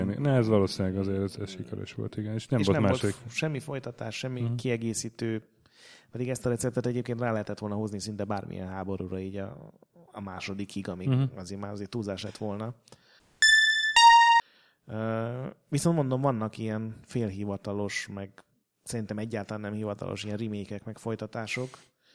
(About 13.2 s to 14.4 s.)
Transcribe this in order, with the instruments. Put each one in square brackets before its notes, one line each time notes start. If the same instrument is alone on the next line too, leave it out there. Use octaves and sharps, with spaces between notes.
[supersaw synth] A6
A#5